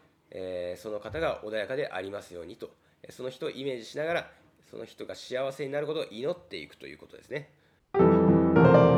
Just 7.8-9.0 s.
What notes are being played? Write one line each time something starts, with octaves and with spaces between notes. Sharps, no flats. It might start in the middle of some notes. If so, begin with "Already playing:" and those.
G4
F2 E3 G3 A4
F2 E3 G3
E1 E2 C3 F3 A3 A#4
C5
D5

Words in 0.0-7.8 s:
えその方が穏やかでありますようにとその人をイメージしながらその人が幸せになることを祈っていくということですね。